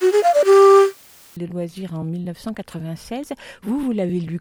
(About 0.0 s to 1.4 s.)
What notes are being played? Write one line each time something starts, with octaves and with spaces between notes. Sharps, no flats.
F#4
G#4
F5
D5
G4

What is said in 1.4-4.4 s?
des loisirs en 1996. Vous, vous l'avez lu